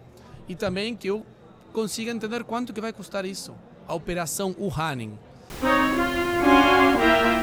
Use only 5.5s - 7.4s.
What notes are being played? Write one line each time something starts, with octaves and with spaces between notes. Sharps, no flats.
C4 D#4 C#5
F4
C#4 D4 F#4 F5 G#5 C6
A#3 E4 F4 E5 G5 A#5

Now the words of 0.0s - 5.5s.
e também que eu consiga entender quanto que vai custar isso, a operação, o running.